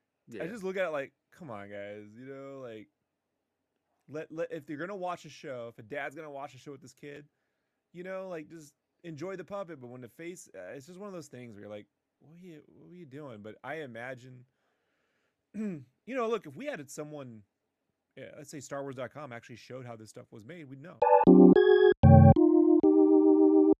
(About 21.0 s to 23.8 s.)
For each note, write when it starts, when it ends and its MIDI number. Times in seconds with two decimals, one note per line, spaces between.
21.02 21.23 71
21.02 21.23 74
21.02 21.23 80
21.02 21.23 81
21.27 21.53 54
21.27 21.53 60
21.27 21.53 62
21.27 21.53 65
21.27 21.53 67
21.56 21.92 66
21.56 21.92 68
21.56 21.92 92
22.03 22.32 42
22.03 22.32 48
22.03 22.32 51
22.03 22.32 57
22.03 22.32 73
22.03 22.32 79
22.36 22.80 63
22.36 22.80 65
22.83 23.72 63
22.83 23.72 67